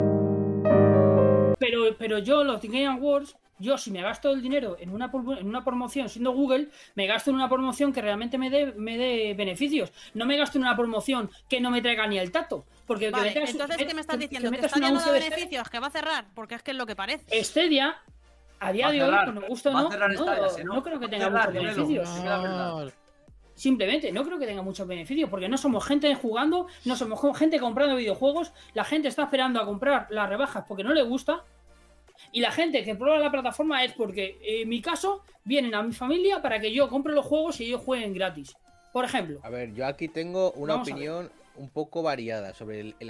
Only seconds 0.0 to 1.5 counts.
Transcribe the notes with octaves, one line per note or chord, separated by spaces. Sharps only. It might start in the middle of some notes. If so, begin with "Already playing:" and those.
Already playing: G#2 D#3 G3 D#5
D#5
G#2 D#3 G3 D5
C#5
C5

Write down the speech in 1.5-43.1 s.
pero, pero yo, los Game Awards, yo si me gasto el dinero en una, en una promoción siendo Google, me gasto en una promoción que realmente me dé me dé beneficios. No me gasto en una promoción que no me traiga ni el tato. Porque que Vale, metas- entonces, ¿qué me estás diciendo? Que metas está de beneficios, que va a cerrar, porque es que es lo que parece. Stadia, a día Va a de hoy, cerrar. con gusto no, cerrar no, Stadia, no, no creo que tenga cerrar, muchos dímelo. beneficios. Simplemente, no creo que tenga muchos beneficios, porque no somos gente jugando, no somos gente comprando videojuegos, la gente está esperando a comprar las rebajas porque no le gusta, y la gente que prueba la plataforma es porque, en mi caso, vienen a mi familia para que yo compre los juegos y ellos jueguen gratis. Por ejemplo, A ver, yo aquí tengo una opinión un poco variada sobre el, el